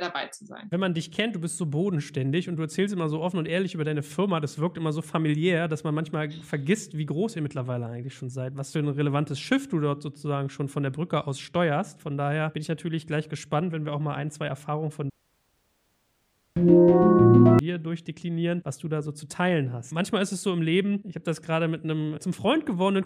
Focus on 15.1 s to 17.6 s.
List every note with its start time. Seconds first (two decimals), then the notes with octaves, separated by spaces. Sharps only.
16.56 F3
16.68 D#4
16.88 F#4
17.02 G#3
17.19 A#2
17.34 B3
17.46 E5